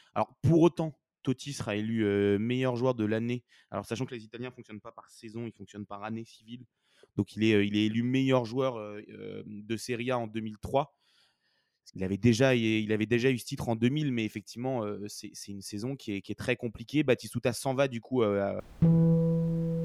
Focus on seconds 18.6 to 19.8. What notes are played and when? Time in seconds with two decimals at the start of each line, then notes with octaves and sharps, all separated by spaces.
18.82 E3 B4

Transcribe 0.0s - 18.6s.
Alors pour autant, Totti sera élu meilleur joueur de l'année. Alors, sachant que les Italiens ne fonctionnent pas par saison, ils fonctionnent par année civile. Donc, il est, élu meilleur joueur de Serie A en 2003. Il avait, déjà, eu ce titre en 2000, mais effectivement, c'est une saison qui est, qui très compliquée. Batistuta s'en va du coup